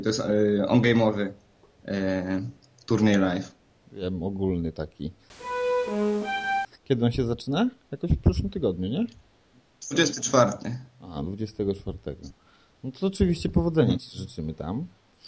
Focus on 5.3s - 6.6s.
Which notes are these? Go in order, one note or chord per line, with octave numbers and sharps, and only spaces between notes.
B4
G#3
G5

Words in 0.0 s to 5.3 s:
To jest e, on-game'owy e, turniej live. Wiem, ogólny taki.